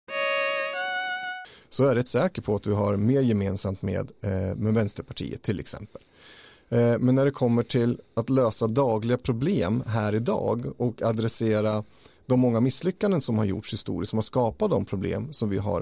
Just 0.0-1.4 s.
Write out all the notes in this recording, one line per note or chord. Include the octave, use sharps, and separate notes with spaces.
C#5 D#5
F#5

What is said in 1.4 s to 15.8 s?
Så är jag rätt säker på att vi har mer gemensamt med, eh, med Vänsterpartiet till exempel. Eh, men när det kommer till att lösa dagliga problem här idag och adressera de många misslyckanden som har gjorts historiskt, som har skapat de problem som vi har